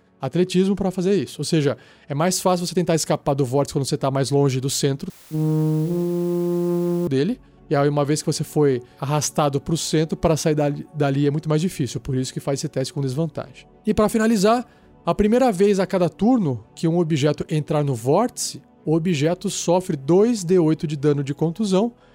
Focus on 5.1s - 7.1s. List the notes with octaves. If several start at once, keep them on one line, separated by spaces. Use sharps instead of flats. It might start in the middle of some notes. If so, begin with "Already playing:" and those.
D#3
F3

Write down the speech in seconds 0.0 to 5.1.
atletismo para fazer isso. Ou seja, é mais fácil você tentar escapar do vórtice quando você está mais longe do centro